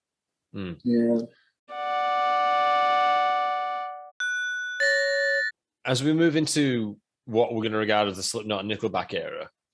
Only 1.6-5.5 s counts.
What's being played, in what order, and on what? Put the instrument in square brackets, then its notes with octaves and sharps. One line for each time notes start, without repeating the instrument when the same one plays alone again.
[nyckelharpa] D5 F#5
[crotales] F#6
[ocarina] C#5 [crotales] A6 A#6